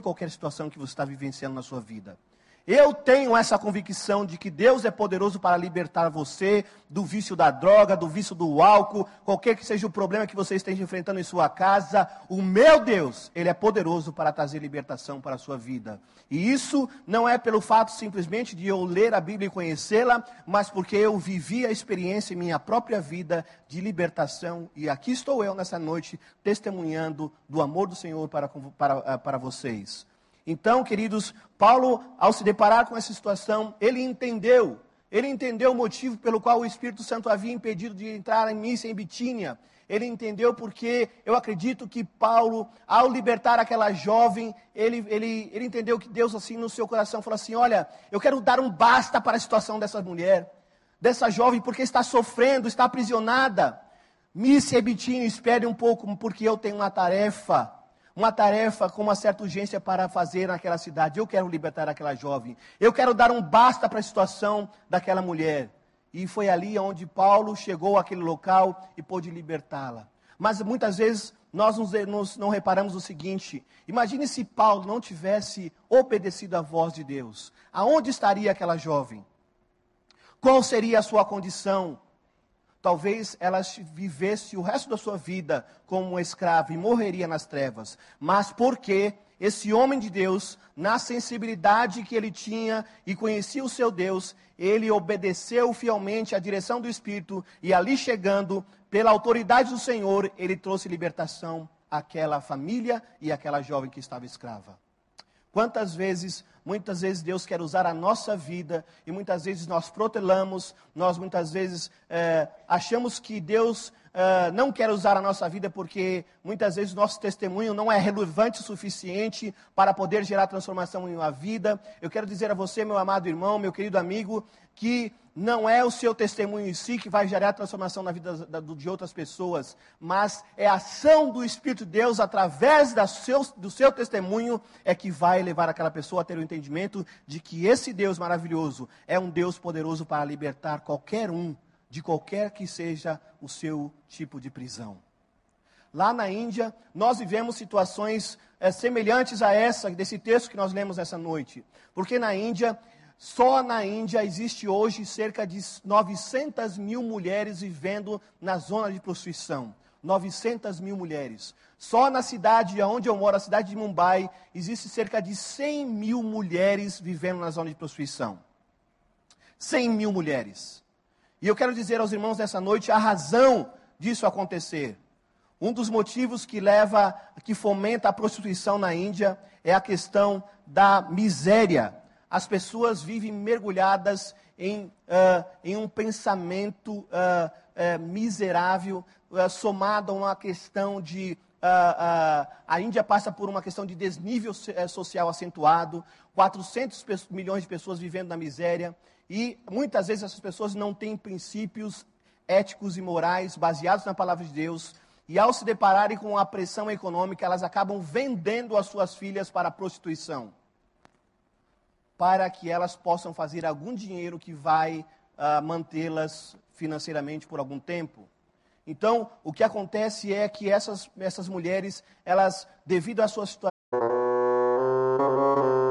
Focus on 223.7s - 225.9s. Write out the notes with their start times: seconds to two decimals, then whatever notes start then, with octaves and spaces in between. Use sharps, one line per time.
223.93 B2
224.01 A#2
224.09 B2
224.77 C3
225.19 C#3
225.28 C3
225.36 C#3
225.56 C#3
225.61 C3